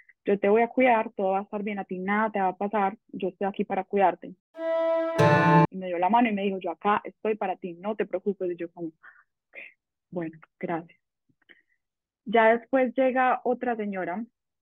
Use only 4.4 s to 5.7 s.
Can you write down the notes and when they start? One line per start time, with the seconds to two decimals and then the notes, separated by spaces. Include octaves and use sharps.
4.57 E4
5.19 D3 E3 F3 A5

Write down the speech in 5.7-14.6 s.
Y me dio la mano y me dijo, yo acá estoy para ti, no te preocupes. Y yo como, bueno, gracias. Ya después llega otra señora,